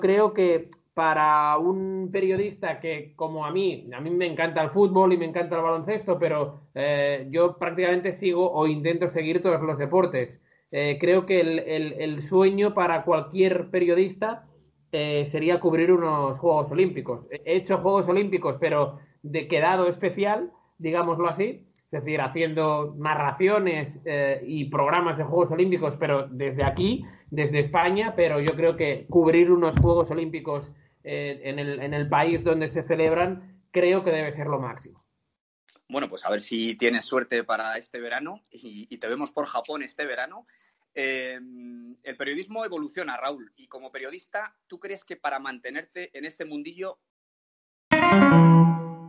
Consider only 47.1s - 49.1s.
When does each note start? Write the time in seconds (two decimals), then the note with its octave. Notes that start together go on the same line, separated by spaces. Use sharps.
47.92 D#4
48.02 F4
48.12 G3
48.22 C#4
48.31 E3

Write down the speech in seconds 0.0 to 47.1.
creo que para un periodista que, como a mí, a mí me encanta el fútbol y me encanta el baloncesto, pero eh, yo prácticamente sigo o intento seguir todos los deportes. Eh, creo que el, sueño para cualquier periodista sería cubrir unos Juegos Olímpicos. He hecho Juegos Olímpicos, pero de quedado especial, digámoslo así, es decir, haciendo narraciones eh, y programas de Juegos Olímpicos, pero desde aquí, desde España, pero yo creo que cubrir unos Juegos Olímpicos eh, en, el, en el país donde se celebran, creo que debe ser lo máximo. Bueno, pues a ver si tienes suerte para este verano y, te vemos por Japón este verano. Eh, el periodismo evoluciona, Raúl, y como periodista, ¿tú crees que para mantenerte en este mundillo,